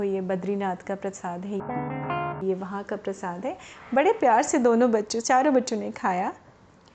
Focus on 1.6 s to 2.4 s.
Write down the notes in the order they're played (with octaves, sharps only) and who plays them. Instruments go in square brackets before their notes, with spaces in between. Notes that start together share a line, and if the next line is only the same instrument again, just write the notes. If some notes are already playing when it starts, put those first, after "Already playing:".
Already playing: [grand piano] E1 D2 D3
[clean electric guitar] B3
[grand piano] D3
[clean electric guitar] C4
[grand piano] E1
[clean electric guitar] F4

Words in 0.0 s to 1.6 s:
ये बद्रीनाथ का प्रसाद है,